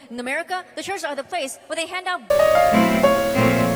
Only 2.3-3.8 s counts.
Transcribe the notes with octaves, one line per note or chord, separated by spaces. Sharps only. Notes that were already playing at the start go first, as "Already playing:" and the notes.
Already playing: C#5 D5
D#5
F5
B2 F#3 A3 C4 E4
C#5
A#2 F3 A3 C4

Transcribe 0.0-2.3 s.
in America, the churches are the place where they hand out